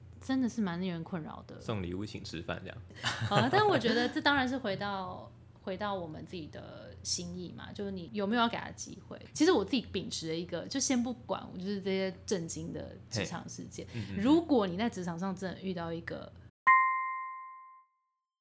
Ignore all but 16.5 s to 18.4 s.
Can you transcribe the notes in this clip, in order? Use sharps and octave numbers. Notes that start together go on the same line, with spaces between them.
C6 A#6 C7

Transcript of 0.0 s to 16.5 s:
真的是蛮令人困扰的。送礼物请吃饭这样。好 了，但我觉得这当然是回到回到我们自己的心意嘛，就是你有没有要给他机会。其实我自己秉持了一个，就先不管我就是这些震惊的职场事件，嗯如果你在职场上真的遇到一个。